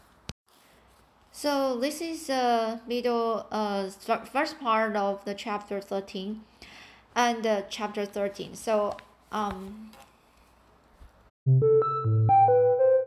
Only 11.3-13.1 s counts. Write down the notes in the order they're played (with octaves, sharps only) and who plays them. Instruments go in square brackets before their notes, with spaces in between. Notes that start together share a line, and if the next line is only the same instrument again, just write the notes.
[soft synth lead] C3
A4
E6
A2
G5
B4
C5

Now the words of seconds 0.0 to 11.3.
So this is the middle, uh, first part of the chapter thirteen, and uh, chapter thirteen. So um.